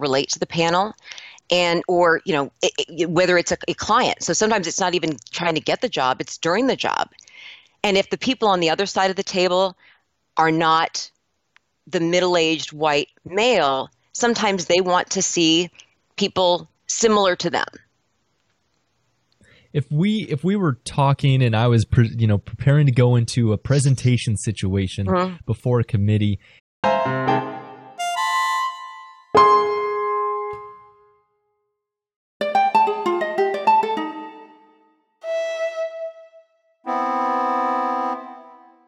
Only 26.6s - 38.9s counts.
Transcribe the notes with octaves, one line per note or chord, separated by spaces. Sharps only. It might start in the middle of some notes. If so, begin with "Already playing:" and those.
C5 E5 F5 G#5 A#5 C6
C3
C3 D#3 G#3 G#4 G5 A5
F5
A5 B5 C6
G#4 C6
D5
G5
A5
G#4
F4
D#5
G4
D5
A5
A4
D#4
E5
B3 C4 E4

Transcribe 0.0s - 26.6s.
relate to the panel and or you know it, it, whether it's a, a client so sometimes it's not even trying to get the job it's during the job and if the people on the other side of the table are not the middle-aged white male sometimes they want to see people similar to them if we if we were talking and I was pre, you know preparing to go into a presentation situation mm-hmm. before a committee,